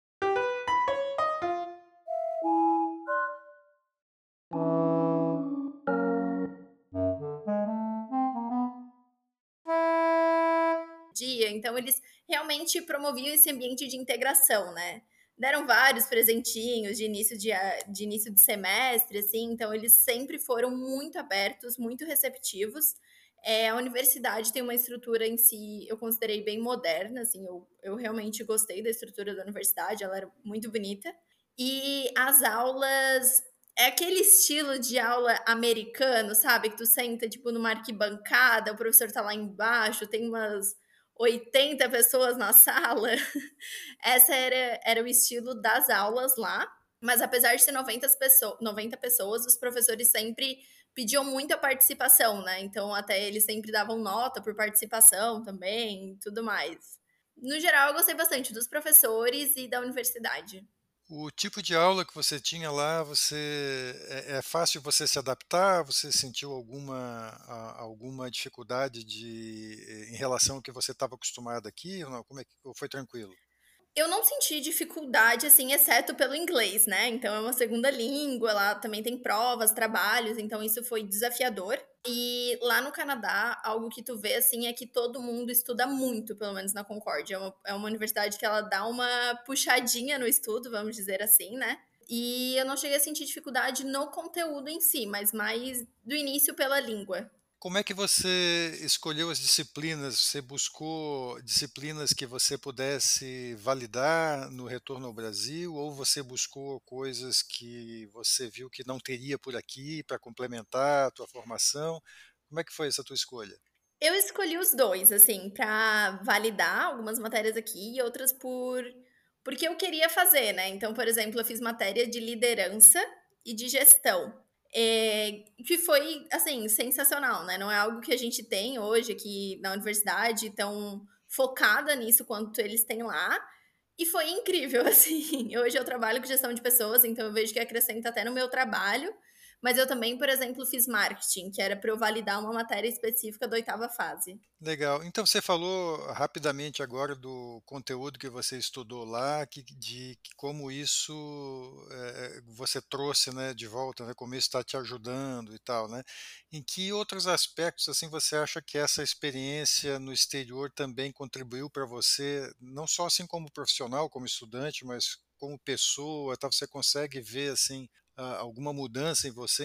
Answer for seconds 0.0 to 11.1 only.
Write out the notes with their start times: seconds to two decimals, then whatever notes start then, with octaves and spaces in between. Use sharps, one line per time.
0.22 G4
0.36 B4
0.68 B5
0.88 C#5
1.18 D#5
1.42 F4
2.06 E5 F5
2.43 E4 G#5
3.07 D5 C6 F6 F#6
4.53 E3 C#4 D4
5.87 F#3 A#3 C#4 A#4
6.94 F#2
7.19 D3
7.47 G#3
7.66 A3
8.11 C4
8.35 A#3
8.51 B3
9.68 E4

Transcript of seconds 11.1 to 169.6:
dia. Então, eles realmente promoviam esse ambiente de integração, né? Deram vários presentinhos de início de, de início de semestre, assim, então eles sempre foram muito abertos, muito receptivos. É, a universidade tem uma estrutura em si, eu considerei bem moderna, assim, eu, eu realmente gostei da estrutura da universidade, ela era muito bonita. E as aulas é aquele estilo de aula americano, sabe? Que tu senta, tipo, numa arquibancada, o professor tá lá embaixo, tem umas 80 pessoas na sala. Essa era, era o estilo das aulas lá. Mas apesar de ser 90 pessoas, 90 pessoas, os professores sempre pediam muita participação, né? Então até eles sempre davam nota por participação também tudo mais. No geral, eu gostei bastante dos professores e da universidade. O tipo de aula que você tinha lá, você é, é fácil você se adaptar? Você sentiu alguma, alguma dificuldade de, em relação ao que você estava acostumado aqui? Ou não? Como é que foi tranquilo? Eu não senti dificuldade, assim, exceto pelo inglês, né? Então é uma segunda língua, lá também tem provas, trabalhos, então isso foi desafiador. E lá no Canadá, algo que tu vê, assim, é que todo mundo estuda muito, pelo menos na Concórdia. É uma, é uma universidade que ela dá uma puxadinha no estudo, vamos dizer assim, né? E eu não cheguei a sentir dificuldade no conteúdo em si, mas mais do início pela língua. Como é que você escolheu as disciplinas? Você buscou disciplinas que você pudesse validar no retorno ao Brasil ou você buscou coisas que você viu que não teria por aqui para complementar a tua formação? Como é que foi essa tua escolha? Eu escolhi os dois, assim, para validar algumas matérias aqui e outras por porque eu queria fazer, né? Então, por exemplo, eu fiz matéria de liderança e de gestão. É, que foi, assim, sensacional, né? Não é algo que a gente tem hoje aqui na universidade, tão focada nisso quanto eles têm lá. E foi incrível, assim. Hoje eu trabalho com gestão de pessoas, então eu vejo que acrescenta até no meu trabalho. Mas eu também, por exemplo, fiz marketing, que era para eu validar uma matéria específica da oitava fase. Legal. Então você falou rapidamente agora do conteúdo que você estudou lá, que, de como isso é, você trouxe né, de volta, né, como isso está te ajudando e tal, né? Em que outros aspectos assim você acha que essa experiência no exterior também contribuiu para você, não só assim como profissional, como estudante, mas como pessoa, tá? você consegue ver assim alguma mudança em você